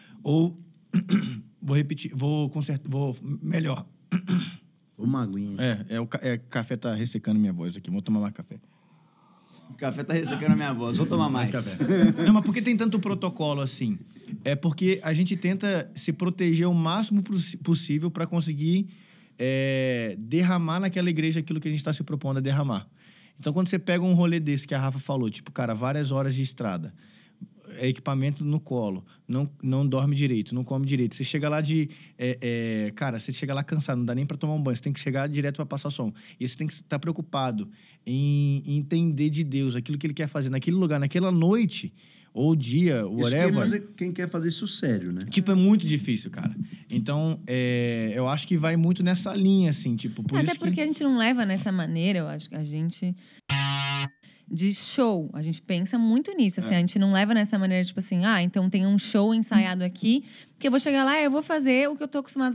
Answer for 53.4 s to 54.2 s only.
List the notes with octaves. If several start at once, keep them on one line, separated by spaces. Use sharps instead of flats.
C#3